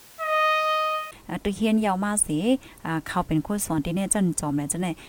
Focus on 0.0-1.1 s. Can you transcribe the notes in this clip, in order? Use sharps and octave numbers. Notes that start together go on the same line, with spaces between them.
D#5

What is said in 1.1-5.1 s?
ตึกเฮียนยาวมาสิอ่าเขาเป็นคนสอนที่เนี่ยจันจอมแล้วจังไหน